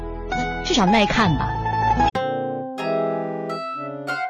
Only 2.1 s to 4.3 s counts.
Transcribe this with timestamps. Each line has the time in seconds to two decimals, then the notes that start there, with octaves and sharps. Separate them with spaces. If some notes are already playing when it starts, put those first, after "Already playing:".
2.15 A#2 D3 C4
2.78 E3 G#3 G4 G#4 E5 A#5
3.50 E5
3.75 C#3 D4
4.07 C5 F5 F#5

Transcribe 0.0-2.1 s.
至少耐看吧。